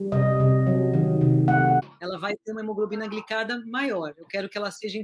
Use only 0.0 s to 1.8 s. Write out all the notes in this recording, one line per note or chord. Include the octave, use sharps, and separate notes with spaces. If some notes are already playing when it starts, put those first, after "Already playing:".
Already playing: G3
C3 D#5
C3
F#3
D#3
C3
A3 F#5